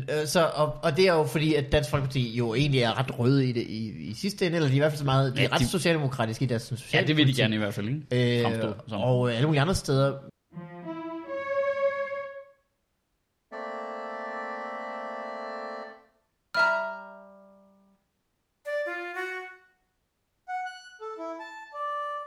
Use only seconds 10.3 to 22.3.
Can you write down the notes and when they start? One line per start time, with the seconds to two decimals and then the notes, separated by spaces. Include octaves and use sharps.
10.53 F3
10.85 E4
11.27 C#5
13.52 A3 A#3 C4 A4 D5 E5
16.54 G3 E5 A#5 F6
18.65 D5
18.86 F4
19.15 F#4
20.48 F#5
20.65 F#6
21.01 A4
21.18 E4
21.40 A5
21.73 D5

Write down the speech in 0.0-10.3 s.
øh, så, og, og det er jo fordi, at Dansk Folkeparti jo egentlig er ret røde i det i, i sidste ende, eller de er i hvert fald så meget, de Ja, er ret de- socialdemokratiske i deres Ja, socialpolitik. det vil de gerne i hvert fald, ikke? Øh, Fremstå som. og alle mulige andre steder